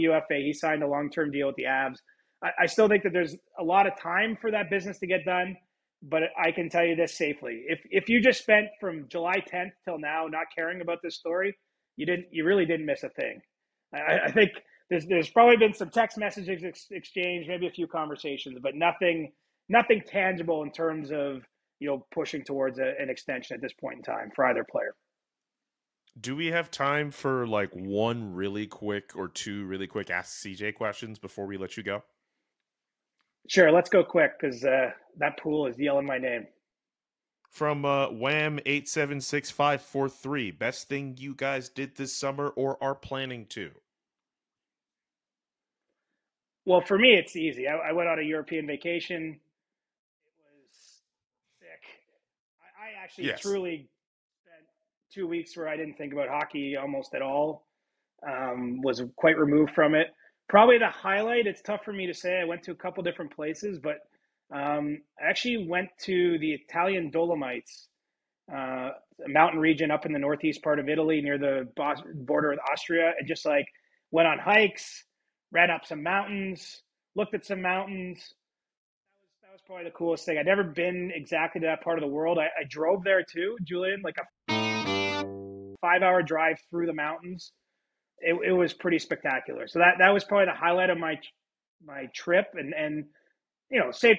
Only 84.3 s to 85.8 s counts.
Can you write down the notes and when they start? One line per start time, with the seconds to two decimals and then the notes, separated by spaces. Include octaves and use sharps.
84.48 A2 D#4
84.85 G2 D4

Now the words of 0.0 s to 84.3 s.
UFA. He signed a long term deal with the Avs. I, I still think that there's a lot of time for that business to get done. But I can tell you this safely: if if you just spent from July 10th till now not caring about this story, you didn't. You really didn't miss a thing. I, I think there's there's probably been some text messages ex- exchanged, maybe a few conversations, but nothing nothing tangible in terms of you know pushing towards a, an extension at this point in time for either player. Do we have time for like one really quick or two really quick Ask CJ questions before we let you go? Sure, let's go quick because uh, that pool is yelling my name. From uh, Wham eight seven six five four three. Best thing you guys did this summer or are planning to? Well, for me, it's easy. I, I went on a European vacation. It was sick. I, I actually Yes. truly spent two weeks where I didn't think about hockey almost at all. Um, was quite removed from it. Probably the highlight. It's tough for me to say. I went to a couple different places, but um, I actually went to the Italian Dolomites, uh, a mountain region up in the northeast part of Italy near the border with Austria, and just like went on hikes, ran up some mountains, looked at some mountains. That was, that was probably the coolest thing. I'd never been exactly to that part of the world. I, I drove there too, Julian, like a